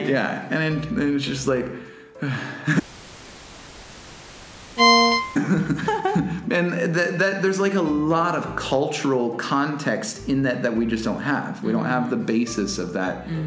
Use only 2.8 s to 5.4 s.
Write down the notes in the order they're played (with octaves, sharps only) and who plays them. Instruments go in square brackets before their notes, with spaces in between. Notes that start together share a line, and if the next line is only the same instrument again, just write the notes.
[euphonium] A#3 [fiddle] C6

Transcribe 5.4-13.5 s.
and that, that there's like a lot of cultural context in that that we just don't have. We don't have the basis of that